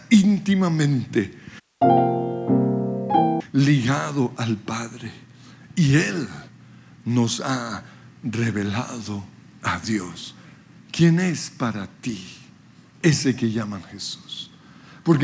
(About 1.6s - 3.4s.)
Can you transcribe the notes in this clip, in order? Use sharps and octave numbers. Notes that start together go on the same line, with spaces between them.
C3 F3 A#3 F5
G5
F5
C3 G3 A#3
G#5
E3 A#3 G5